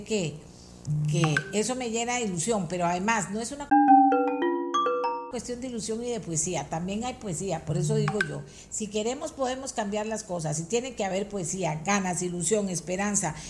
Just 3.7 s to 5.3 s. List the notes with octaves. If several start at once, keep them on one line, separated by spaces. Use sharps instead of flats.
D4
C#4
B4
A5
F4
D6
B4
A#5